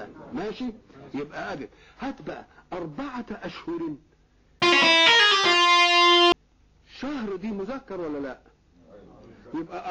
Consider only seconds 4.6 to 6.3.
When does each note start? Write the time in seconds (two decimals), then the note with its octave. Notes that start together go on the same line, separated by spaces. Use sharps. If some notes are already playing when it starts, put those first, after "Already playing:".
4.62 F4
4.72 C#4
4.82 E4
5.07 A#4
5.20 G#4
5.32 G4
5.45 F4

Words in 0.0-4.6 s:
آه. ماشي؟ يبقى أدب هات بقى أربعة أشهر.